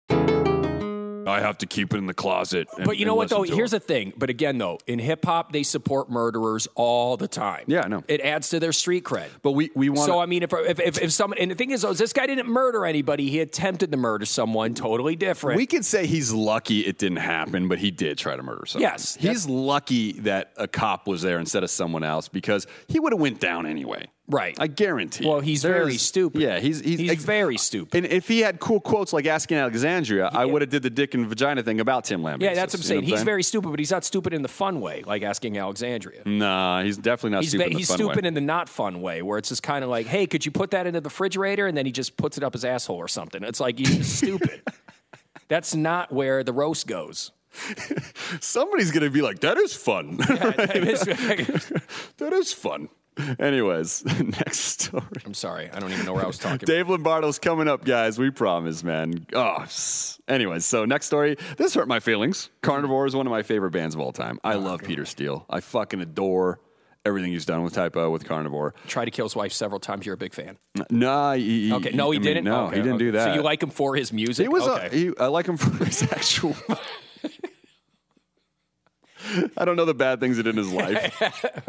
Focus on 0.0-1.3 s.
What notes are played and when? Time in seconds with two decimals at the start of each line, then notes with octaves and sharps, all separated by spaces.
0.10 E2 C#3 E3 G#3 A4
0.28 A4
0.46 G4
0.63 D#4
0.81 G#3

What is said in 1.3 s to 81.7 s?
I have to keep it in the closet. and- But you know what though? Here's them. the thing. But again though, in hip hop, they support murderers all the time. Yeah, I know. It adds to their street cred. But we we want. So I mean, if if if, if someone and the thing is, though, is this guy didn't murder anybody. He attempted to murder someone. Totally different. We could say he's lucky it didn't happen, but he did try to murder someone. Yes, he's lucky that a cop was there instead of someone else because he would have went down anyway. Right. I guarantee. Well, he's very stupid. Yeah, he's he's, He's very stupid. And if he had cool quotes like asking Alexandria, I would have did the dick and vagina thing about Tim Lamb. yeah, that's what I'm saying. He's very stupid, but he's not stupid in the fun way, like asking Alexandria. Nah, he's definitely not He's, stupid. ve- in the he's stupid way. in the not fun way, where it's just kind of like, hey, could you put that into the refrigerator? And then he just puts it up his asshole or something. It's like, he's stupid. That's not where the roast goes. Somebody's gonna be like, "That is fun. that is fun." Anyways, next story. I'm sorry. I don't even know where I was talking Dave Lombardo's coming up, guys. We promise, man. Oh, anyways, so next story. This hurt my feelings. Carnivore is one of my favorite bands of all time. I oh, love Peter Steele. I fucking adore everything he's done with Type O with Carnivore. Tried to kill his wife several times. You're a big fan. No, he, Okay. No, he I mean, didn't. No, Okay, he didn't do that. So you like him for his music? He was. okay. A, he, I like him for his actual. I don't know the bad things he did in his life.